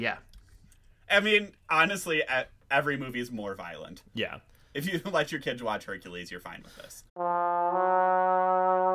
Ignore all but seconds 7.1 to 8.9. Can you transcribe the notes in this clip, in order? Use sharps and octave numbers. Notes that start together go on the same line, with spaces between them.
F3
F#3